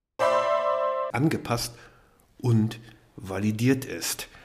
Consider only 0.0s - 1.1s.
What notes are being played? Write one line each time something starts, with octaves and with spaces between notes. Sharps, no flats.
C5 D5 E5 B5 C6 D6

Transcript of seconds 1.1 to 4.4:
angepasst und validiert ist.